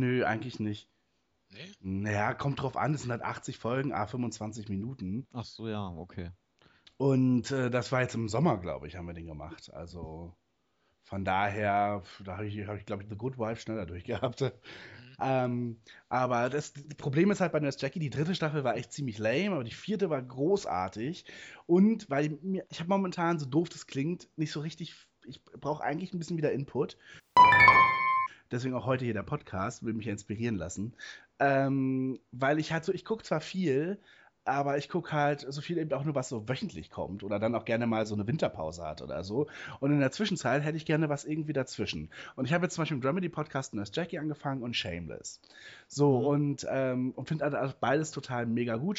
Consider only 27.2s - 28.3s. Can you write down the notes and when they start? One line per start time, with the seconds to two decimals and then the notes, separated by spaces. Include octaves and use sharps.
27.37 B5
27.44 D7
27.52 A6
27.60 C#7
27.68 C6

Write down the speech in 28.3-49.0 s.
Deswegen auch heute hier der Podcast, will mich ja inspirieren lassen. Ähm, weil ich halt so, ich gucke zwar viel, aber ich gucke halt so viel eben auch nur, was so wöchentlich kommt oder dann auch gerne mal so eine Winterpause hat oder so. Und in der Zwischenzeit hätte ich gerne was irgendwie dazwischen. Und ich habe jetzt zum Beispiel im Dramedy-Podcast Nurse Jackie angefangen und Shameless. So, Mhm. und, ähm, und finde also beides total mega gut.